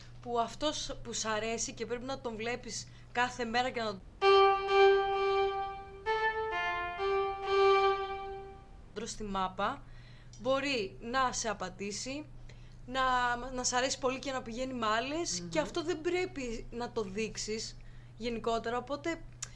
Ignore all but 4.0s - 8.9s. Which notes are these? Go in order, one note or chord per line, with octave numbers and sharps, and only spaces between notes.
G4
G4
G4
A4
F4
G4
G4